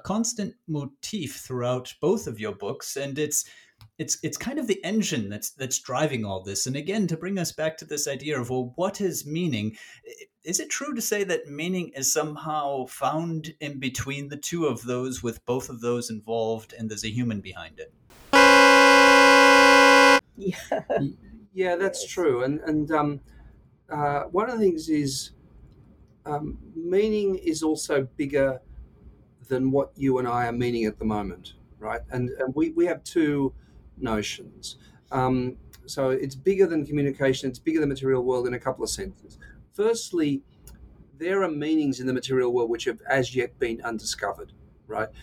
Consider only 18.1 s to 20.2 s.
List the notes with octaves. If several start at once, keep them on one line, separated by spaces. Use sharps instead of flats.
C#4 B4 C5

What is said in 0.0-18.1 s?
constant motif throughout both of your books, and it's it's it's kind of the engine that's that's driving all this. And again, to bring us back to this idea of well, what is meaning? Is it true to say that meaning is somehow found in between the two of those, with both of those involved, and there's a human behind it?